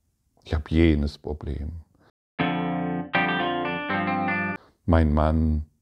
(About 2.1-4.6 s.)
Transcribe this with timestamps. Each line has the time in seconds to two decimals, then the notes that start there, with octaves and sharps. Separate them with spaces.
2.40 F2 D3 F3
3.15 F2 D3 F3 G3 G4
3.28 G4
3.40 F3 F4
3.65 D4
3.89 G2 C4
3.94 F3
4.07 C4
4.28 D4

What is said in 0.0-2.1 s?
ich habe jenes Problem,